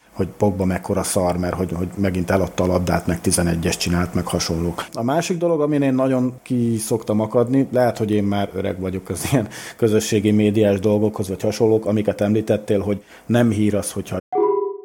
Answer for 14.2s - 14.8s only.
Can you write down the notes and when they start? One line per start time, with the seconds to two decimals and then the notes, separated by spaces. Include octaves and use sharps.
14.33 F#5
14.35 G#4
14.38 F4
14.40 G4
14.43 B5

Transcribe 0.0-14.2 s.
hogy Pogba mekkora szar, mert hogy, hogy megint eladta a labdát, meg 11-es csinált, meg hasonlók. A másik dolog, amin én nagyon ki szoktam akadni, lehet, hogy én már öreg vagyok az ilyen közösségi médiás dolgokhoz, vagy hasonlók, amiket említettél, hogy nem hír az, hogyha a